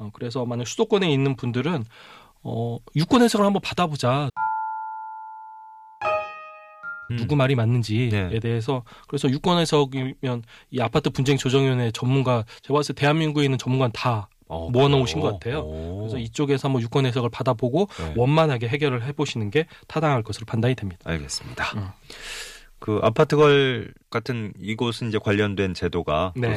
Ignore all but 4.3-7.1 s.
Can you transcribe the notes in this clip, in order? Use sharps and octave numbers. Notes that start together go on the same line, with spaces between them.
A5 B5 F6
D#5 G#5 D#7 E7
F6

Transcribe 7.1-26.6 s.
음. 누구 말이 맞는지에 네. 대해서. 그래서 유권 해석이면 이 아파트 분쟁 조정위원회 전문가, 제가 봤을 때 대한민국에 있는 전문가는 다 어, 모아놓으신? 것 같아요. 오. 그래서 이쪽에서 한번 유권 해석을 받아보고 네. 원만하게 해결을 해보시는 게 타당할 것으로 판단이 됩니다. 알겠습니다. 음. 그 아파트걸 같은 이곳은 이제 관련된 제도가 또 네.